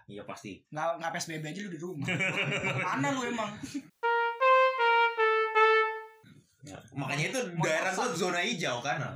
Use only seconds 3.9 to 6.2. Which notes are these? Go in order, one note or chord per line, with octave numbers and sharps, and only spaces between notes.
A#4
C5
A#4
A4
A4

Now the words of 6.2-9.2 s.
Ya, makanya itu Mau daerah gue zona hijau kan,